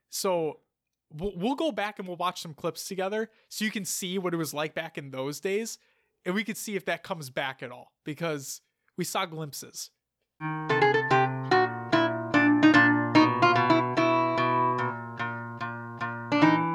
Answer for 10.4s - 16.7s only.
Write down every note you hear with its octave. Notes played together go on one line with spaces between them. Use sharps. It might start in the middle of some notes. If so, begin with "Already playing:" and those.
Already playing: D#3
C3 A4
G#4
A4
C3 G4
A#2 F#4
A#2 E4
A#2 D4
D#4
A#2 D4
B2 D#4
F4
B2
E4
B2 E4
B2
A#2
A#2
A#2
A#2
D4
E3 D#4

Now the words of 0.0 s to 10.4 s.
So we'll, we'll go back and we'll watch some clips together so you can see what it was like back in those days. And we could see if that comes back at all because we saw glimpses.